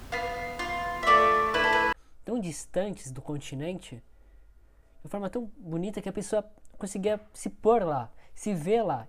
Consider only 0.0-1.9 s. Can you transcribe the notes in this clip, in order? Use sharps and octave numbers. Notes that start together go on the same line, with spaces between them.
B3 F5
F4
E5
A3 D5
E4 B4
A4
B4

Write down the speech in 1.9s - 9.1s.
tão distantes do continente, de forma tão bonita que a pessoa conseguia se pôr lá, se ver lá,